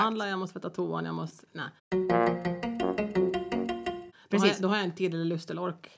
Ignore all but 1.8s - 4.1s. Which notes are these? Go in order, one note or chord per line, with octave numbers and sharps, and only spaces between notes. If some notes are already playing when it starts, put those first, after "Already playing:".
F#3
A#2 F3
F3
F3
A#3
F#2 F4
G#3
F2 F#3
F4
F#2 A#3
F4
F4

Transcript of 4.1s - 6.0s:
Då har, Precis. jag, då har jag inte tid eller lust eller ork.